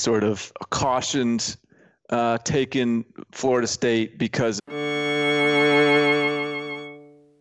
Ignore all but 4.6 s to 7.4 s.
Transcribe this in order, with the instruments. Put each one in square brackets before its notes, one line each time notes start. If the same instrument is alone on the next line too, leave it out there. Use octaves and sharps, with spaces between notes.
[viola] D3 C#6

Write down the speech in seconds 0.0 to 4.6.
sort of cautioned uh, taking Florida State because